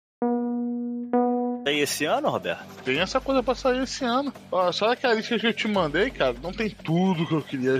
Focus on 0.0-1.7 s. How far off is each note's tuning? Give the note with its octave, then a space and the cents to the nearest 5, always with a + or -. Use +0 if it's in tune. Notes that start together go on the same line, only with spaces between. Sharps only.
B3 -45
B3 -15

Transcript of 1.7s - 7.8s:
aí esse ano, Roberto? Tem essa coisa pra sair esse ano. Ó, só que a lista que eu te mandei, cara, não tem tudo que eu queria